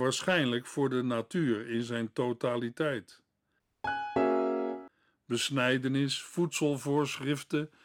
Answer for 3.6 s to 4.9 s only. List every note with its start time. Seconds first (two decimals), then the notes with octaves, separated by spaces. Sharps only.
3.84 G#5 F#6
4.16 A#3 C#4 F#4 G#4 E5 G#5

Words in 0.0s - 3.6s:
waarschijnlijk voor de natuur in zijn totaliteit.